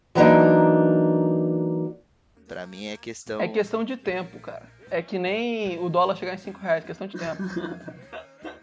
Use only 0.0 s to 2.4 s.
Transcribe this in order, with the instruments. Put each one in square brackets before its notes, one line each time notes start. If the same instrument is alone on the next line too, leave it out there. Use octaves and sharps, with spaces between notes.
[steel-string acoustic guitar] E3 F#3 G3 A#3 D4 D#4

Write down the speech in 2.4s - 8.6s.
Pra mim é questão. É questão de tempo, cara. É que nem o dólar chegar em 5 reais, questão de tempo.